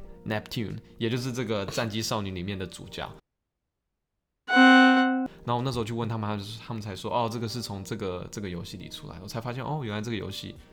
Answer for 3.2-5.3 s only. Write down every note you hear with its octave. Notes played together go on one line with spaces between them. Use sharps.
C4 F#5